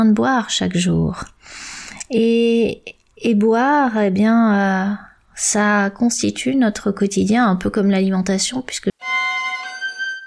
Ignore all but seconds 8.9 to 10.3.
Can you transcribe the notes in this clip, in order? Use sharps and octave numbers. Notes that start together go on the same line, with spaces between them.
F#5 C6
G6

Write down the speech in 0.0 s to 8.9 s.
de boire chaque jour. Et, boire, eh bien, euh, ça constitue notre quotidien un peu comme l'alimentation, puisque